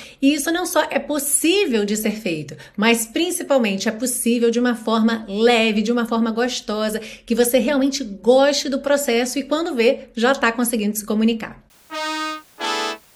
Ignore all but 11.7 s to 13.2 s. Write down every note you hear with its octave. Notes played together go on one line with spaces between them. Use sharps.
D#4
A3 B3 D4 E4 G#4 A4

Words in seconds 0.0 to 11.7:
E isso não só é possível de ser feito, mas principalmente é possível de uma forma leve, de uma forma gostosa, que você realmente goste do processo e quando vê, já está conseguindo se comunicar.